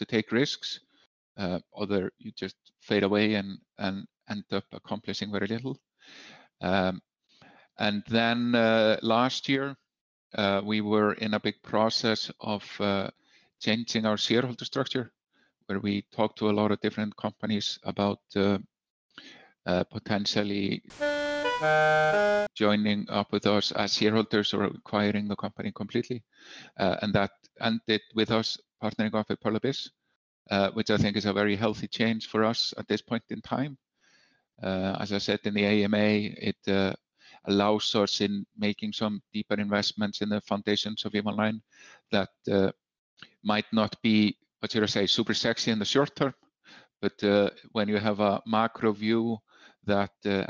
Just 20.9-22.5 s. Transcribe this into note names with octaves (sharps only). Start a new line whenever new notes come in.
D4
B4
D#3
G#3